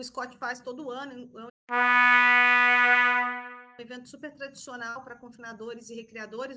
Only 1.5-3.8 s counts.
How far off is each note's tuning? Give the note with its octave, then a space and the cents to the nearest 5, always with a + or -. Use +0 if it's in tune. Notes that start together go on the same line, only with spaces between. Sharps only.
B3 -5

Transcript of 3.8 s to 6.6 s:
evento super tradicional para confinadores e recreadores,